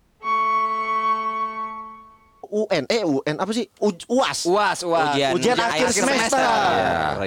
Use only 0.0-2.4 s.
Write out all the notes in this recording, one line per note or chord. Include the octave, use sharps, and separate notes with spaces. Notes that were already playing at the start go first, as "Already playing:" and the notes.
A3 C#6